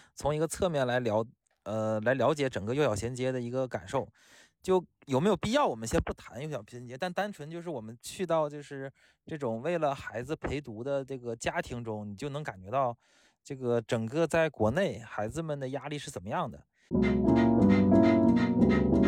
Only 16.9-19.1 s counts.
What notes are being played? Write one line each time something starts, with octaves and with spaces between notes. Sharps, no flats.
C#2 B2 F#3
A#2 A#3 C#4 E4
G2 F#3 B3 D4
A#2 A#3 C#4 E4
B2 F#3 A#3
D2 C#3 G3 B3
B2 G3 A#3 C#4 E4